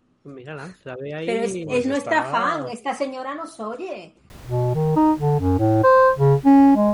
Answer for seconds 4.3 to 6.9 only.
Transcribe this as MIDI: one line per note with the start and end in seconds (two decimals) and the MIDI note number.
4.45 4.72 47
4.74 4.91 51
4.96 5.12 63
5.18 5.39 50
5.40 5.55 42
5.58 5.81 45
5.84 6.10 72
6.18 6.34 49
6.45 6.73 61
6.76 6.91 56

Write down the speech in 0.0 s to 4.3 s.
Pues mírala, se la ve ahí. Pero es, Pues es nuestra está- fan, esta señora nos oye.